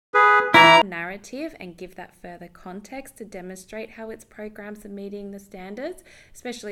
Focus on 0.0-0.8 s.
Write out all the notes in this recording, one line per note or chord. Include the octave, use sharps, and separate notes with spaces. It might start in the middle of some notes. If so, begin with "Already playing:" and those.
G#4 B4
E3 E4 A#5